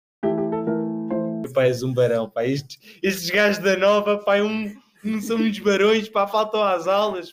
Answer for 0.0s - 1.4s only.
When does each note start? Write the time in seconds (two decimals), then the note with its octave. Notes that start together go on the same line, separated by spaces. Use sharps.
0.23 E3 A3 E4 G4
0.38 G4
0.52 A4
0.67 E3 A3 E4 A#4
1.10 E3 A3 E4 C5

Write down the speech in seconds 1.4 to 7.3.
Epá, és um barão. Pá. Estes, estes gajos da nova pá, é um, não são uns barões. Pá, faltam às aulas.